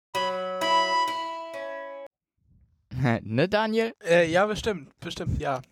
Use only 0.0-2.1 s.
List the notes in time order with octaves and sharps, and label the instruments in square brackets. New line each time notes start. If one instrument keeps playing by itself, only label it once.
[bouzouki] F#3 [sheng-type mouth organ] B5
[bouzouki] E4 [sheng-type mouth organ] B5
[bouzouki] E4
C#4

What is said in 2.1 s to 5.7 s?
ne, Daniel? Äh, ja, bestimmt, bestimmt, ja.